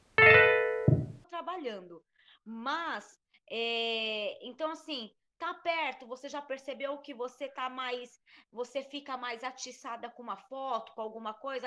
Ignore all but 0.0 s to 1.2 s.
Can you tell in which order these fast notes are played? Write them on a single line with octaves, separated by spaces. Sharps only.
A4 F5 D#5 A5 B4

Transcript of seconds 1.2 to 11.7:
trabalhando. Mas, é, então assim, tá perto, você já percebeu que você tá mais, você fica mais atiçada com uma foto, com alguma coisa,